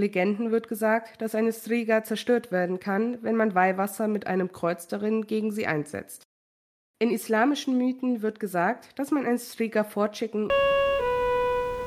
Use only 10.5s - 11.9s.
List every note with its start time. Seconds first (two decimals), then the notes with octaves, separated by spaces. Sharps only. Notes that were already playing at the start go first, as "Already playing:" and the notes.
Already playing: C#5
11.02 B4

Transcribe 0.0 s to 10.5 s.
Legenden wird gesagt, dass eine Striga zerstört werden kann, wenn man Weihwasser mit einem Kreuz darin gegen sie einsetzt. In islamischen Mythen wird gesagt, dass man einen Striga fortschicken